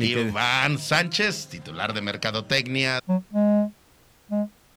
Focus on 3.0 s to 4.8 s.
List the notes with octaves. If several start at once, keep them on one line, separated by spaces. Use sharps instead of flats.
F#3
G#3
G#3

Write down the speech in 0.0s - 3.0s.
mi. Iván Sánchez, titular de Mercadotecnia